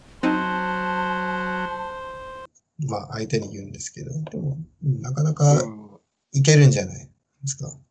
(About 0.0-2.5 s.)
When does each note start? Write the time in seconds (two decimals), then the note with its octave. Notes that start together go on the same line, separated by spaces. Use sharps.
0.23 F#3 C4 D#4 C5 A5